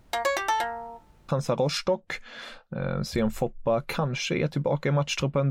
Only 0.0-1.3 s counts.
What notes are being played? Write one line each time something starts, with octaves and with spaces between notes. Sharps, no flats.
A#3
C#5
G4
A4
A#3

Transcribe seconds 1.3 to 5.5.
Hansa Rostock. Eh, se om Foppa kanske är tillbaka i matchtruppen